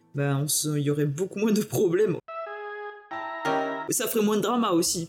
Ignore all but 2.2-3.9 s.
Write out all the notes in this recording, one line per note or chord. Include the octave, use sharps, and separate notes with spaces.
E5
G#4
E4 G5 A5 A#5
D#3 C#4 D#4 G4 A#4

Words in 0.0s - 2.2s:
Ben, il y aurait beaucoup moins de problèmes.